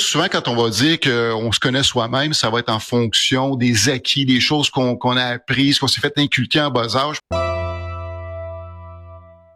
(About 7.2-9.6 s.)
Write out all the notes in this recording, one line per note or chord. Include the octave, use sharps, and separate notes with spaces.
F2 E5 B5 D6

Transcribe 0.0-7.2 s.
souvent, quand on va dire qu'on se connaît soi-même, ça va être en fonction des acquis, des choses qu'on a apprises, qu'on s'est fait inculquer en bas âge.